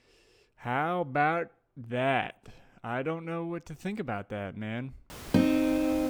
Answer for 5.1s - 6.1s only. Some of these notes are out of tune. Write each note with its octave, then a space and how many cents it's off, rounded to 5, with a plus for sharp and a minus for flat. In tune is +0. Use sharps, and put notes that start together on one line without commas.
C4 +0 D#4 -5